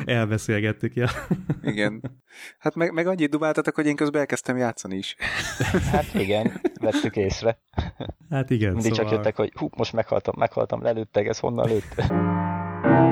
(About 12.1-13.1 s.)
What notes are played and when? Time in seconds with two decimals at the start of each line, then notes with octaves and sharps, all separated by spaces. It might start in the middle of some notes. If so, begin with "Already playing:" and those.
Already playing: G2 F3 G#4
12.84 C2 C3 E3